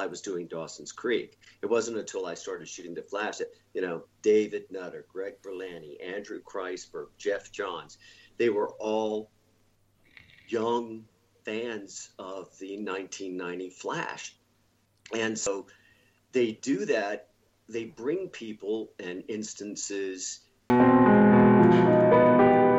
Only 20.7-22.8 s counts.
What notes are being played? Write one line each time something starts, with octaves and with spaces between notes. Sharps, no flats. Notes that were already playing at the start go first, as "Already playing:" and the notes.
Already playing: B2
C4
G#3
B2
F3
D#4
B3
G4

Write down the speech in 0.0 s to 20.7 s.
I was doing Dawson's Creek. It wasn't until I started shooting The Flash that, you know, David Nutter, Greg Berlanti, Andrew Kreisberg, Geoff Johns, they were all young fans of the 1990 Flash. And so they do that. They bring people and instances